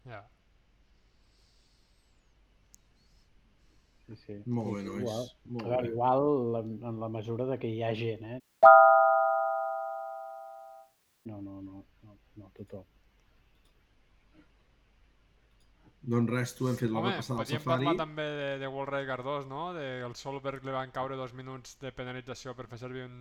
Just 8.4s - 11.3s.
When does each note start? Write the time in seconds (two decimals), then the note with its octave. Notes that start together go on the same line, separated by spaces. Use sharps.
8.63 E5 G5 B5 D#6 F6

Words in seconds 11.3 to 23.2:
No, no, no, no, no tothom. Doncs res, tu hem fet la Home, repassada del podríem safari. parlar també de, de World Rally 2, no? De que el Solberg li van caure dos minuts de penalització per fer servir un